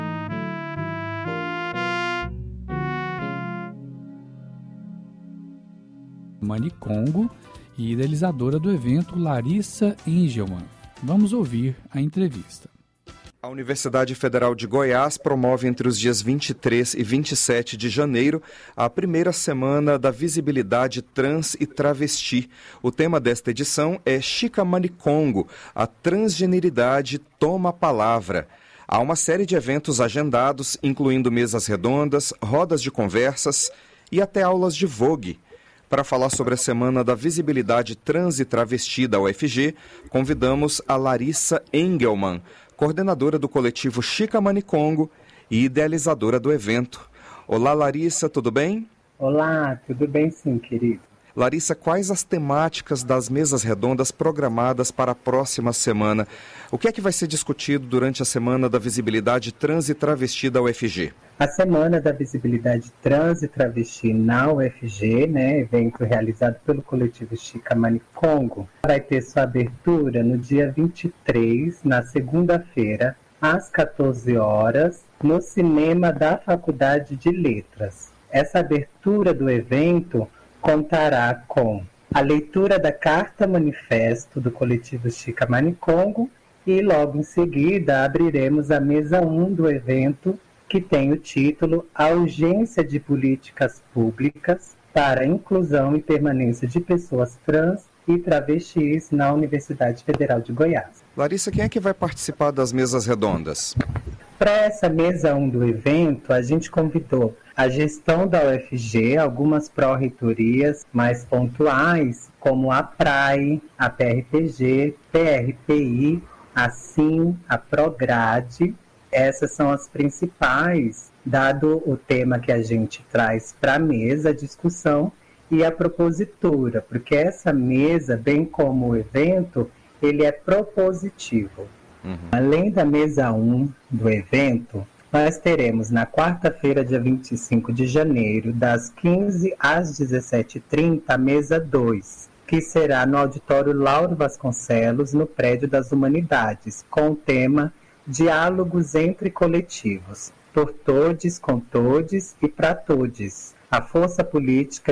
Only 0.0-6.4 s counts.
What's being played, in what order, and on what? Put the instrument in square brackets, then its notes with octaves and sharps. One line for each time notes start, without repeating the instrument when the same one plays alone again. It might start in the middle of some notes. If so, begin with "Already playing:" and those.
Already playing: [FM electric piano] G#2 E3 A3 [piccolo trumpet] D#4
[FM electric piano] D3 F#3 A3 [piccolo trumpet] E4
[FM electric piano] G#2 D#3 F#3 [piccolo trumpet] E4
[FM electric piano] E3 A3 D4 G4 A#4 [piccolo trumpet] F4
[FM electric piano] B2 F#3 B3 [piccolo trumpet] F4
[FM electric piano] C2 A#2 F#3
[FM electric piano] D3 F3 G#3 B3 [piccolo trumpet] F#4
[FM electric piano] C3 F3 G#3 C#4 [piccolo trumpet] F4